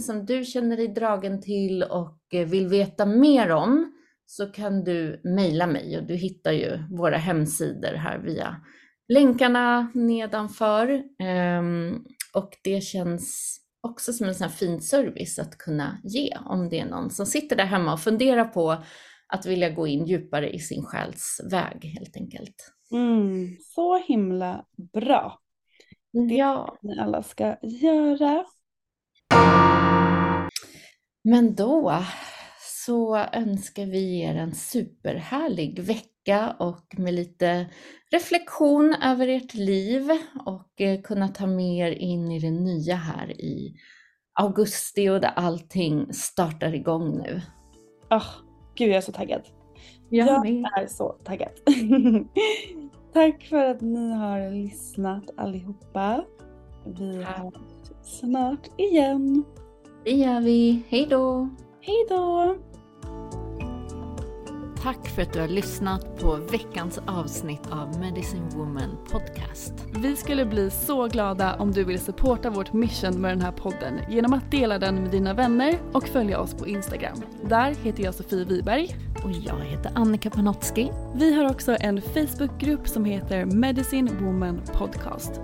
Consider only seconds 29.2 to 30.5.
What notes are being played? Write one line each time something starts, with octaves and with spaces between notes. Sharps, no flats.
F#1 F2 A#4 D6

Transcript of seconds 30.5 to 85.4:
men då så önskar vi er en superhärlig vecka och med lite reflektion över ert liv och eh, kunna ta med er in i det nya här i augusti och där allting startar igång nu. Oh, gud, jag är så taggad. Jag Jag är så taggad. Tack för att ni har lyssnat allihopa. Vi hörs snart igen. Det gör vi. Hej då! Hej då! Tack för att du har lyssnat på veckans avsnitt av Medicine Woman Podcast. Vi skulle bli så glada om du vill supporta vårt mission med den här podden genom att dela den med dina vänner och följa oss på Instagram. Där heter jag Sofie Wiberg. Och jag heter Annika Panotski. Vi har också en Facebookgrupp som heter Medicine Woman Podcast.